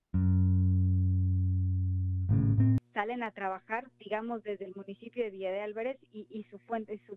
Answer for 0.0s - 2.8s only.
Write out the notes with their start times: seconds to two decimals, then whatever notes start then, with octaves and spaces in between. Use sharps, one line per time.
0.14 F#2
2.29 G#1 A2 C#3
2.58 A2 C4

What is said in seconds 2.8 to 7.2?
salen a trabajar, digamos, desde el municipio de Villa de Álvarez y, su fuente su